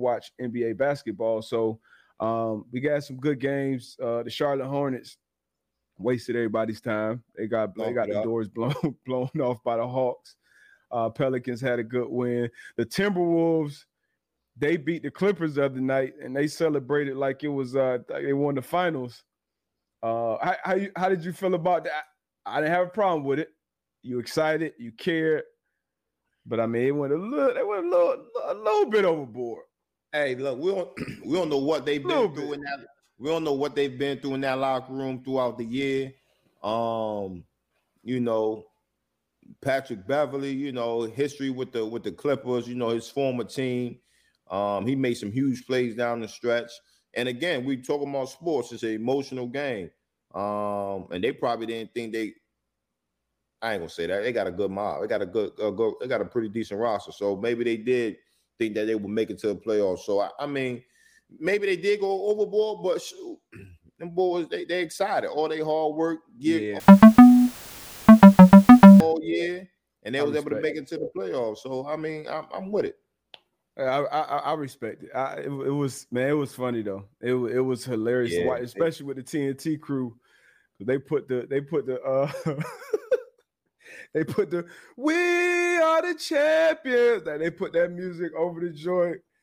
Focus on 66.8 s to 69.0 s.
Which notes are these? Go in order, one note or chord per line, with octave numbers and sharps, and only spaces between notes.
G3
A3
B3
A3
G3
F#3
G3
B3
G3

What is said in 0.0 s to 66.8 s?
watch NBA basketball. So um, we got some good games. Uh, the Charlotte Hornets wasted everybody's time. They got they got the doors blown blown off by the Hawks. Uh, Pelicans had a good win. The Timberwolves they beat the Clippers the other night and they celebrated like it was uh they won the finals. Uh, how how, you, how did you feel about that? I didn't have a problem with it. You excited? You cared? But I mean, it went a little, it went a little, a little bit overboard. Hey, look, we don't we don't know what they've been through in that. We don't know what they've been through in that locker room throughout the year. Um, you know, Patrick Beverley, you know, history with the with the Clippers, you know, his former team. Um, he made some huge plays down the stretch. And again, we talking about sports, it's an emotional game. Um, and they probably didn't think they I ain't gonna say that. They got a good mob. They got a good, a good they got a pretty decent roster. So maybe they did think that they would make it to the playoffs. So I, I mean, maybe they did go overboard, but shoot, them boys they they excited. All they hard work year Yeah.